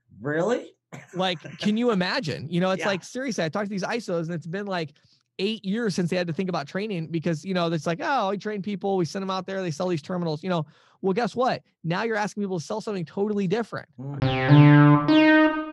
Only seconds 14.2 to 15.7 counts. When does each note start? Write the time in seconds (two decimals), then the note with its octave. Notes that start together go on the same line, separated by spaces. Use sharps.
14.22 C3
14.48 D3
15.08 D#4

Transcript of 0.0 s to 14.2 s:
Really? like, can you imagine? You know, it's yeah. like seriously. I talked to these ISOs, and it's been like eight years since they had to think about training because you know it's like oh we train people we send them out there they sell these terminals you know well guess what now you're asking people to sell something totally different mm-hmm.